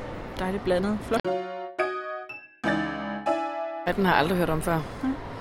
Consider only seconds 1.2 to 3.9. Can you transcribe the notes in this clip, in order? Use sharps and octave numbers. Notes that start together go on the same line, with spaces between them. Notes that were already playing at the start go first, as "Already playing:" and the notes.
F#3 F4
F#4 D#5 G#6 D7
E7
C#2 E3 D#4 D5 A6
D4 E4 D5 E5 G#5